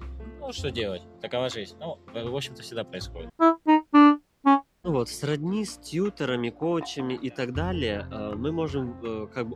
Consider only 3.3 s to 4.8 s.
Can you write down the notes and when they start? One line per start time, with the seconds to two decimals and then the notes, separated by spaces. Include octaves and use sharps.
3.41 E4
3.68 D#4
3.94 D4
4.46 C#4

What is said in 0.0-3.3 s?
ну что делать? Такова жизнь. Ну, в общем-то, всегда происходит.